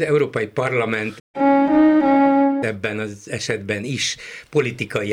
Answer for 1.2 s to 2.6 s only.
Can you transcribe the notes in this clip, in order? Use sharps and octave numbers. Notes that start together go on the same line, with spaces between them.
C#4
D#4
C#4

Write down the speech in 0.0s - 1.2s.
Európai Parlament